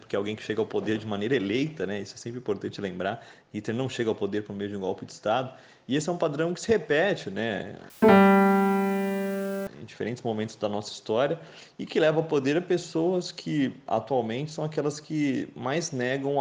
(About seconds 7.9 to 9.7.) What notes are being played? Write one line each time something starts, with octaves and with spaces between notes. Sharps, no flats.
A3
G3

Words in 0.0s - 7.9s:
porque alguém que chega ao poder de maneira eleita, né? isso é sempre importante lembrar. Hitler não chega ao poder por meio de um golpe de Estado. E esse é um padrão que se repete né?